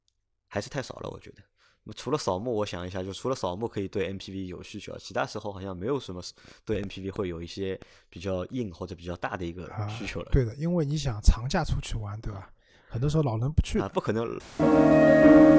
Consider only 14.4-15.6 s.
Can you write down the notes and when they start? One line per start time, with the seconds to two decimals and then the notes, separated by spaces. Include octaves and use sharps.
14.59 D#3 A#3 C#4 E5
14.75 D#5
14.91 D#5
15.02 D#5
15.07 C#5
15.23 D#3 A#3 C#4 D#4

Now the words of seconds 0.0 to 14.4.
还是太少了。我觉得。那么除了扫墓，我想一下，就除了扫墓可以对 MPV 有需求，其他时候好像没有什么 对 MPV 会有一些 比较硬或者比较大的一个需求了。对的，因为你想长假出去玩，对吧？很多时候老人不去啊，不可能